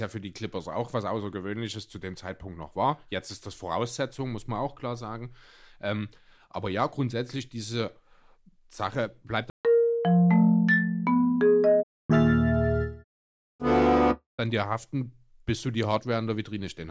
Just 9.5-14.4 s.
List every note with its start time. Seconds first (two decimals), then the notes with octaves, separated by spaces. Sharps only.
9.65 A#4
10.05 F3
10.31 A3
10.69 A6
11.07 B3
11.41 G#4
11.64 D#5
12.10 D#2 A#2 G#4 E5 F6 A6
13.62 D2 D3 F3 B3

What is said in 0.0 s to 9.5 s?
ja für die Clippers auch was Außergewöhnliches zu dem Zeitpunkt noch war. Jetzt ist das Voraussetzung, muss man auch klar sagen. Ähm, aber ja, grundsätzlich, diese Sache bleibt